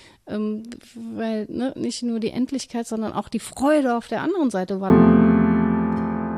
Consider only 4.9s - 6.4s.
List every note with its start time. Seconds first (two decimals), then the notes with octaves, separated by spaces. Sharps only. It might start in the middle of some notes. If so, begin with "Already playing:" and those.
Already playing: E2 C3 F3 A3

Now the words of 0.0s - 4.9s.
Ähm, weil ne, nicht nur die Endlichkeit, sondern auch die Freude auf der anderen Seite war